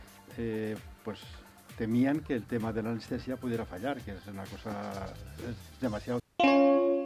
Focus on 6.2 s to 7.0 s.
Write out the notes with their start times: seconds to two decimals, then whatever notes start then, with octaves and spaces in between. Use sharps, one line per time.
6.40 F4
6.44 C#4
6.47 C#5